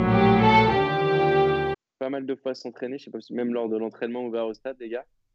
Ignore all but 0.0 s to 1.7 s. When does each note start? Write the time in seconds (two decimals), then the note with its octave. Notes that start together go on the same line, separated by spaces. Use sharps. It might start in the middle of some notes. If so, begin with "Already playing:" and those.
Already playing: A#1 A2 F#3
0.10 G4
0.41 A4
0.71 D#2 D3 F3 G4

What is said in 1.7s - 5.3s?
pas mal de fois s'entraîner. Je sais pas si même lors de l'entraînement ouvert au stade, les gars,